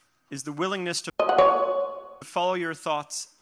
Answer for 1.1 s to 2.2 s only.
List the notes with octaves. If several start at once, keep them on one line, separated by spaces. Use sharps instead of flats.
D#5
F#5
C#5